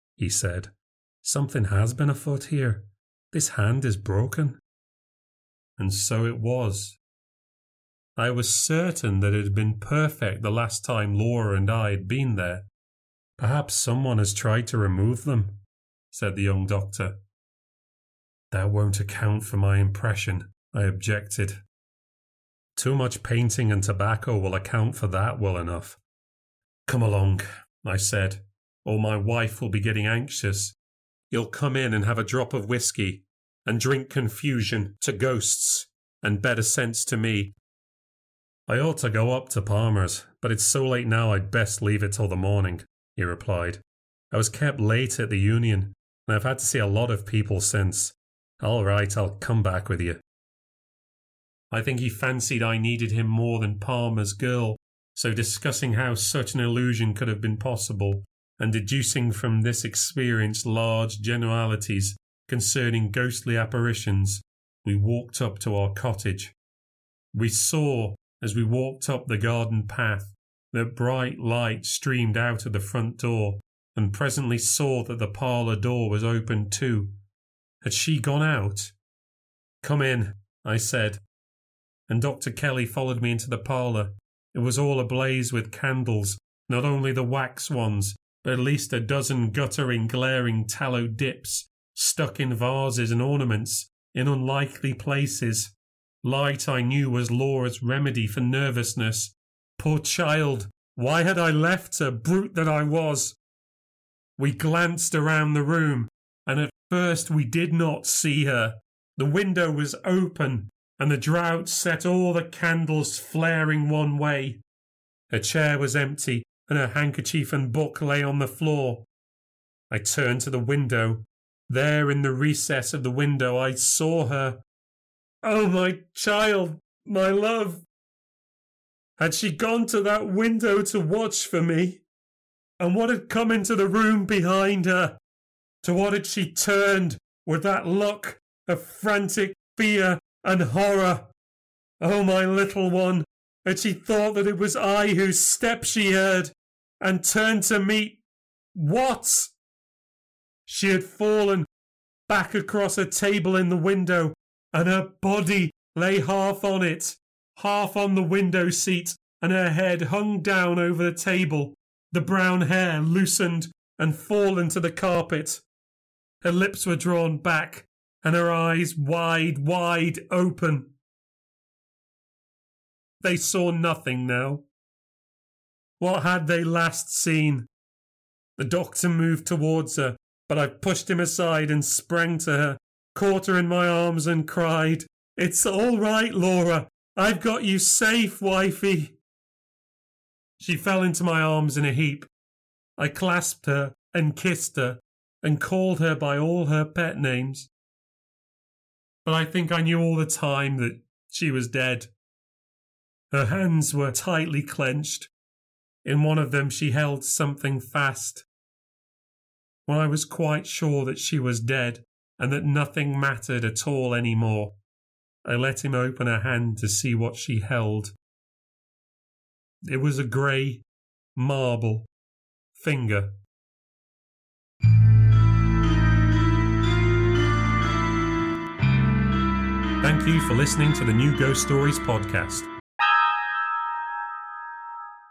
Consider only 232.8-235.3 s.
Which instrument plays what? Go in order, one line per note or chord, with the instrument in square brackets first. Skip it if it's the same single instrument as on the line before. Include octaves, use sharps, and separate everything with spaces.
[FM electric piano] G#5 A#5 D#6 E6 G6 G#6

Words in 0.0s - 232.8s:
he said, something has been afoot here. This hand is broken. And so it was. I was certain that it had been perfect the last time Laura and I had been there. Perhaps someone has tried to remove them, said the young doctor. That won't account for my impression, I objected. Too much painting and tobacco will account for that well enough. Come along, I said, or my wife will be getting anxious. You'll come in and have a drop of whisky and drink confusion to ghosts and better sense to me. I ought to go up to Palmer's, but it's so late now I'd best leave it till the morning, he replied. I was kept late at the union, and I've had to see a lot of people since. All right, I'll come back with you. I think he fancied I needed him more than Palmer's girl, so discussing how such an illusion could have been possible, and deducing from this experience large generalities concerning ghostly apparitions, we walked up to our cottage. We saw, as we walked up the garden path, that bright light streamed out of the front door, and presently saw that the parlour door was open too. Had she gone out? Come in, I said, and Dr. Kelly followed me into the parlour. It was all ablaze with candles, not only the wax ones, but at least a dozen guttering, glaring tallow dips stuck in vases and ornaments in unlikely places. Light I knew was Laura's remedy for nervousness. Poor child! Why had I left her, brute that I was? We glanced around the room, and at first we did not see her. The window was open, and the draught set all the candles flaring one way. Her chair was empty, and her handkerchief and book lay on the floor. I turned to the window. There in the recess of the window I saw her. Oh, my child, my love! Had she gone to that window to watch for me? And what had come into the room behind her? To what had she turned with that look of frantic fear and horror? Oh, my little one, had she thought that it was I whose step she heard, and turned to meet what? She had fallen back across a table in the window, and her body lay half on it, half on the window seat, and her head hung down over the table, the brown hair loosened and fallen to the carpet. Her lips were drawn back, and her eyes wide, wide open. They saw nothing now. What had they last seen? The doctor moved towards her, but I pushed him aside and sprang to her, caught her in my arms and cried, It's all right, Laura. I've got you safe, wifey. She fell into my arms in a heap. I clasped her and kissed her and called her by all her pet names. But I think I knew all the time that she was dead. Her hands were tightly clenched. In one of them she held something fast. When I was quite sure that she was dead and that nothing mattered at all any more, I let him open her hand to see what she held. It was a grey marble finger. Thank you for listening to the New Ghost Stories podcast.